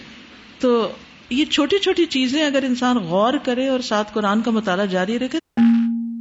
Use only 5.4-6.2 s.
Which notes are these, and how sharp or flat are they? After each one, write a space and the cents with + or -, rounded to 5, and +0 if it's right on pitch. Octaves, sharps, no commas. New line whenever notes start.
A#3 -10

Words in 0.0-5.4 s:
تو یہ چھوٹی چھوٹی چیزیں اگر انسان غور کرے اور ساتھ قرآن کا مطالعہ جاری رکھے